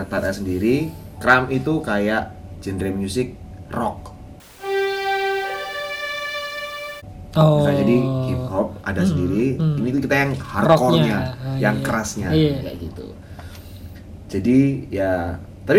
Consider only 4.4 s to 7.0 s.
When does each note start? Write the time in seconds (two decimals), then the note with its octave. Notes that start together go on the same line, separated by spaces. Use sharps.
4.61 G4
5.51 D5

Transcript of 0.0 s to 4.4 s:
Tata sendiri kram itu kayak genre musik rock